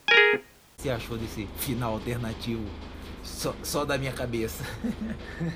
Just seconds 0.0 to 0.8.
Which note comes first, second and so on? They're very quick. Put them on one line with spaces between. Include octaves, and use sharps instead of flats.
G#5 A#4 A#5 G#4